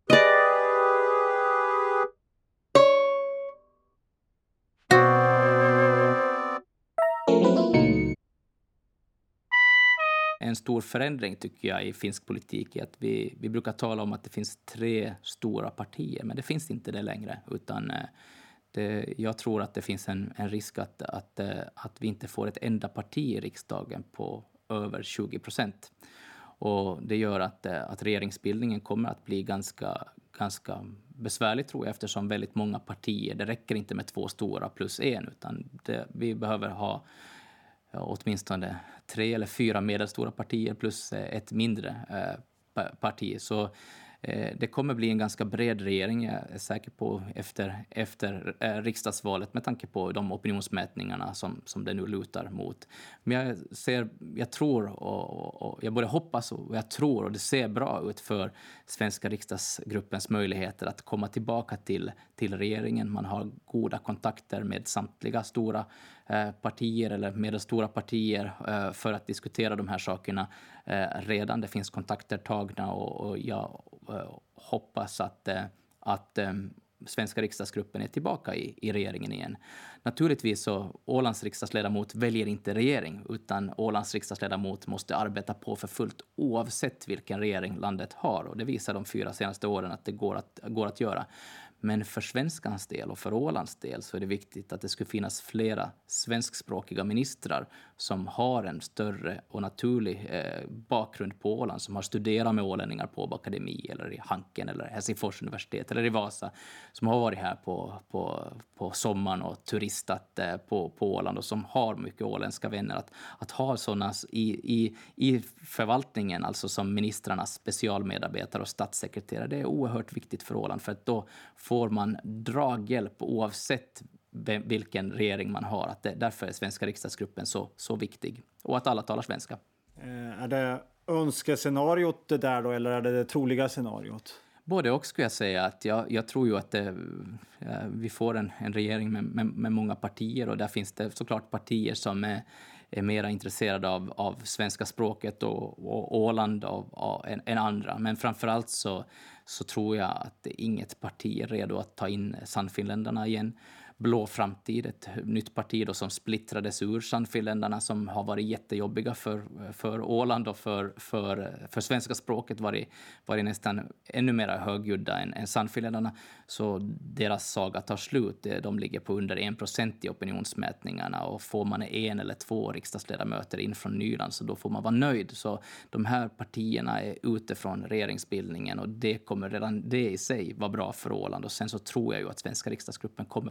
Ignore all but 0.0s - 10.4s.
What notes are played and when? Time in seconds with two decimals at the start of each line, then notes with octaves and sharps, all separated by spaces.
0.10 G4 G#4 B4 D5 D#5
2.75 C#5
4.91 B2 B3 C4 F#4 C5 D5
6.98 E5 A#5
7.27 F3 A3 C#4 A#4
7.41 F#3 A3 C4 E4 B4
7.56 A#3 E4 F4
7.73 C#2 A#2 F#3 A3 D#4 C#7
9.52 B5
9.99 D#5